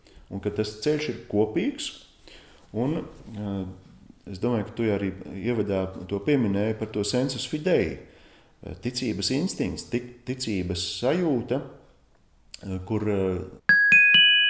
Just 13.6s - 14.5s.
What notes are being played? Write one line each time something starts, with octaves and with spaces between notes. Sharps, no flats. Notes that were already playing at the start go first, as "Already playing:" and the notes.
G#6
D#7
F#7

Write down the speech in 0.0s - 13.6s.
Un ka tas ceļš ir kopīgs. Un, es domāju, ka tu arī ievadā to pieminēji par to sensus fidei. Ticības instinkts, ticības sajūta, kur